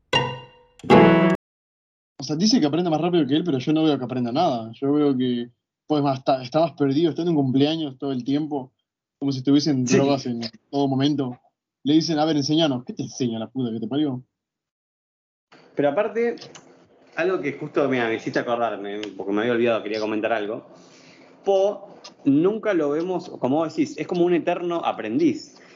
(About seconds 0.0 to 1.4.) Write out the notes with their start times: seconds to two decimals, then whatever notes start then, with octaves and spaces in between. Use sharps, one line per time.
0.13 B4 A#5
0.90 B2 E3 F#3 G#3 A3